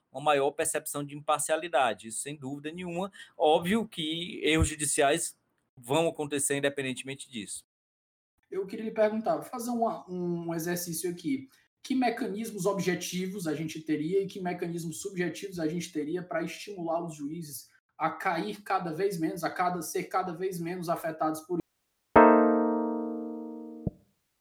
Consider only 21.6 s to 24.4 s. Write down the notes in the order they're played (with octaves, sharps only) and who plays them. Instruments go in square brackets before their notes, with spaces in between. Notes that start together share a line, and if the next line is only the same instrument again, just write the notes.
[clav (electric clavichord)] A#3 D#4 A4 C5 E5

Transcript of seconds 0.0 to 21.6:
uma maior percepção de imparcialidade. Isso, sem dúvida nenhuma. Óbvio que erros judiciais vão acontecer independentemente disso eu queria lhe perguntar, vou fazer uma, um exercício aqui. Que mecanismos objetivos a gente teria e que mecanismos subjetivos a gente teria para estimular os juízes a cair cada vez menos, a cada ser cada vez menos afetados por